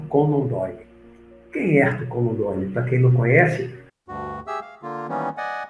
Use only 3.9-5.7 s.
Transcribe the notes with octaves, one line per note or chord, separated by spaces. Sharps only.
D2 G2 F#4
G4 G#4 E5 E6
F5
D3 A#3 F4
D#3 E3 G3 A#3 B3 C#4
D5 D#5 F#5 G#5